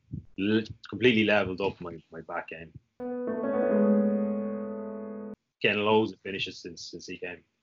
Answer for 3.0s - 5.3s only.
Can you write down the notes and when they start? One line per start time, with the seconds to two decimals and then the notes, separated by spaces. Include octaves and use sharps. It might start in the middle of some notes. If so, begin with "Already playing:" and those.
Already playing: B3
3.27 A3
3.43 C#4
3.54 B3
3.62 A3
3.70 G#3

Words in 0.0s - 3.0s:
L- completely leveled up my, my back game.